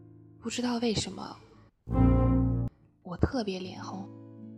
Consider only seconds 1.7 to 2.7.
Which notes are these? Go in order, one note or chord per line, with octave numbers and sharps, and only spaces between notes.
A#1 F2 C4
A#2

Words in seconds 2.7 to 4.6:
我特别脸红，